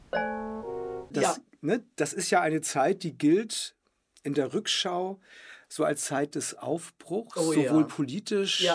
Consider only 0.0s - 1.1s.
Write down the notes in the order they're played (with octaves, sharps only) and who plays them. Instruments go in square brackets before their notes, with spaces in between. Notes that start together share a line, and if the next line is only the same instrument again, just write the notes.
[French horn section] A3 [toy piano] C5 D5 G#5
[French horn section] C3 F#4 A#4